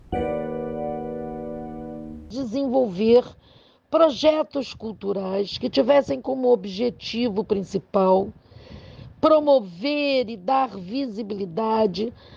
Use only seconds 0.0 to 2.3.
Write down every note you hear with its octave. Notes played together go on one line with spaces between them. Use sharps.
D#2 B4 D5 F#5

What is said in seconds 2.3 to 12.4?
desenvolver projetos culturais que tivessem como objetivo principal promover e dar visibilidade